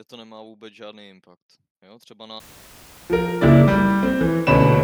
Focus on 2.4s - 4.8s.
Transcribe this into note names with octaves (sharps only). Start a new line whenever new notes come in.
F3 A#4
F#1 A#3 E4 D5
G3
C4
E3
D#1 D2 B2 C#4 B5 E7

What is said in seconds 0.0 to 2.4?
to nemá vůbec žádný impact. Jo, třeba na